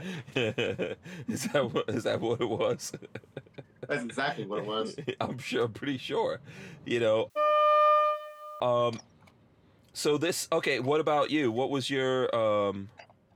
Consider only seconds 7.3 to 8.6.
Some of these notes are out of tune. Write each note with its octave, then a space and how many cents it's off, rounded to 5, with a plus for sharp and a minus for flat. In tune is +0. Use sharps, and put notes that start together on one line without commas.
D5 +45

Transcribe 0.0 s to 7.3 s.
is that what, is that what it was? that's exactly what it was. I'm sure, pretty sure. You know.